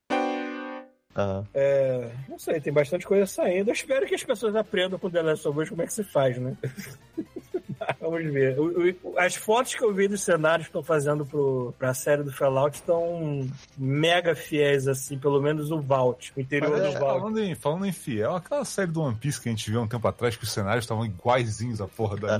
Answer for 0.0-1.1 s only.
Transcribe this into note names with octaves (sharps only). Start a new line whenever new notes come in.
B3 D4 F#4 C5 G5